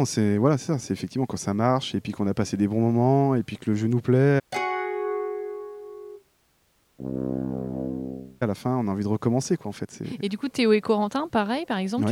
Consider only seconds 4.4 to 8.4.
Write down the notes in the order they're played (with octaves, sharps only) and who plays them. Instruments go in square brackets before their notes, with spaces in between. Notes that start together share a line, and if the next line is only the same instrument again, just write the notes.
[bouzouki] F#4 G#4 F#5
[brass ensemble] C2